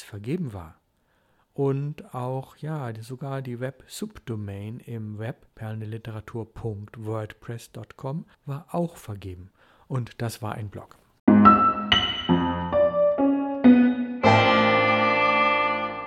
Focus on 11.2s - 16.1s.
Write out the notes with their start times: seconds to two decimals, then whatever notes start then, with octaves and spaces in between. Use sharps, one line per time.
11.28 G#2
11.45 E6
11.92 F#7
12.29 F2
12.73 D5
13.18 C#4
13.64 B3
14.23 A1 F3 D4 A#4 C5 G5 D6